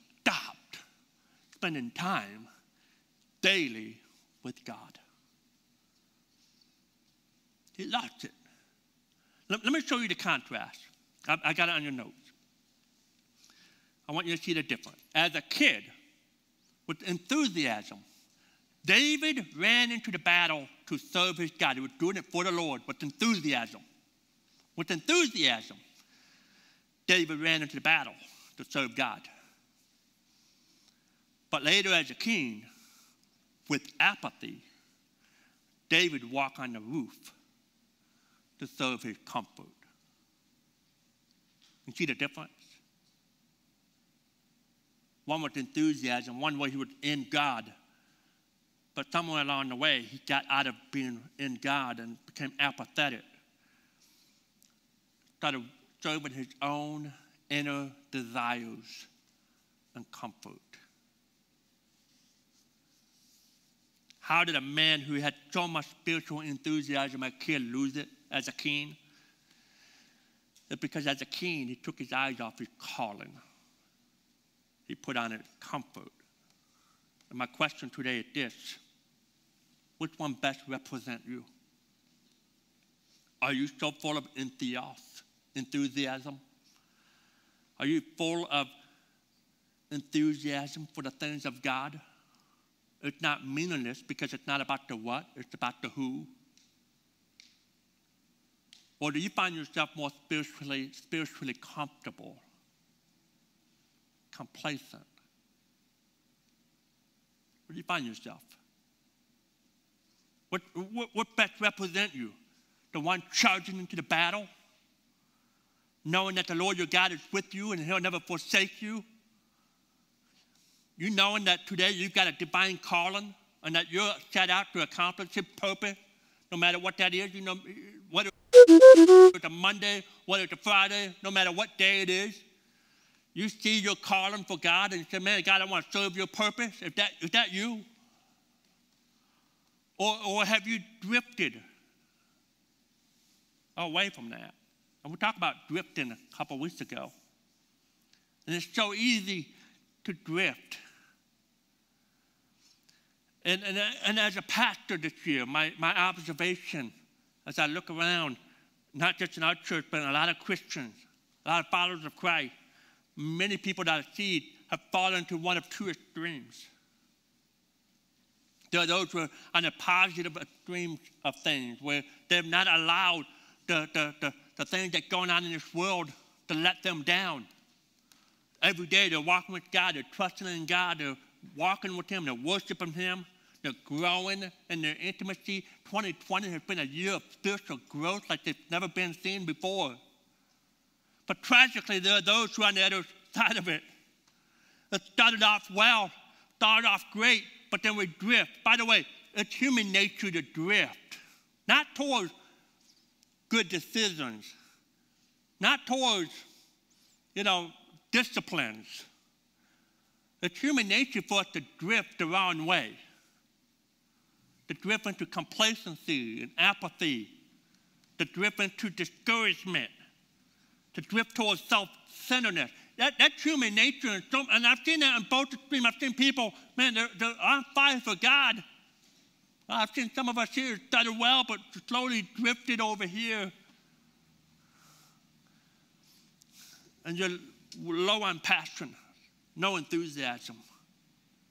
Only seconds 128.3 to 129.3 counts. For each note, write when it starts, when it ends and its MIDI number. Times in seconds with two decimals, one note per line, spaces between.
128.54 128.62 71
128.68 128.77 64
128.81 128.94 72
128.96 129.04 64
129.07 129.26 66